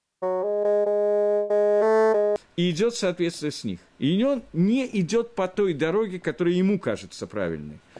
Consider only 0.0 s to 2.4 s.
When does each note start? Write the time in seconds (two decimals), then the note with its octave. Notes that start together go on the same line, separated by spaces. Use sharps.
0.22 F#3
0.43 G#3
0.65 G#3
0.86 G#3
1.50 G#3
1.82 A3
2.14 G#3